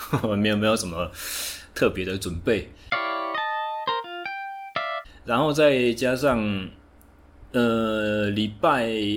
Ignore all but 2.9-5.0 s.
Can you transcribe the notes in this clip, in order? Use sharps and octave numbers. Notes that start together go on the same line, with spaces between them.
E4 G4 C#5 D5 F5
D#5 A5
A#4 C5
F4
G5
D5 E5 F5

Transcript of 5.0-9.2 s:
然后再加上呃礼拜